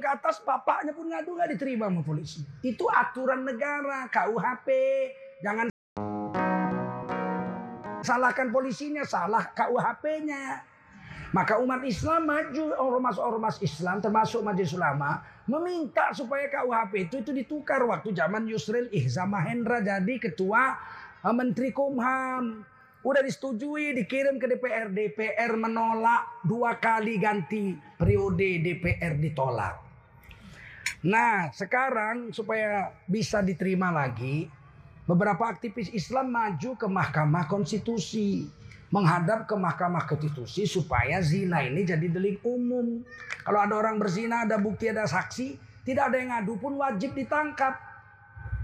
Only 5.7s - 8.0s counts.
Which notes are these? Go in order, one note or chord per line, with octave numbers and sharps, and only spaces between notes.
G#2
F#3 B3 D#4
B2
F#3 B3 D#4 A#4
A#2
G#3 D#4